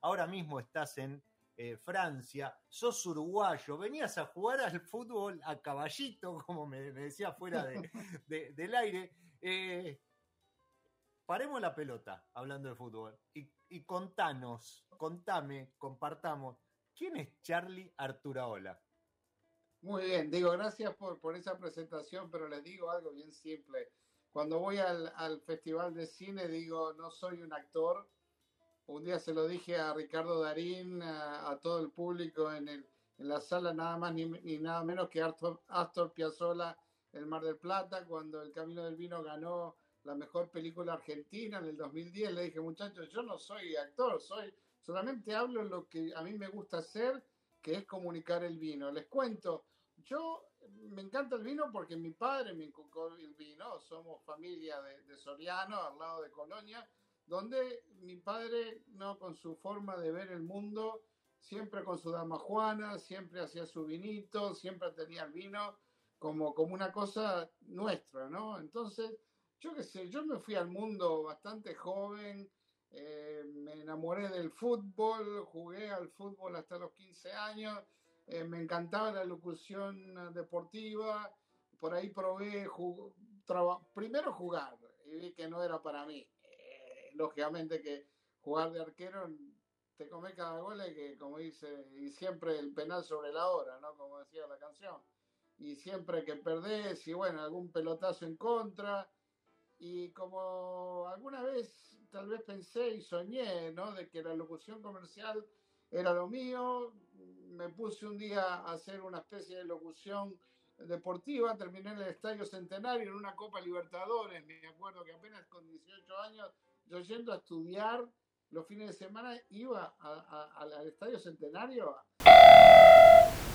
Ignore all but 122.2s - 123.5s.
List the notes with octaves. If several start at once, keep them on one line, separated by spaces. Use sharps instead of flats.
E5 F5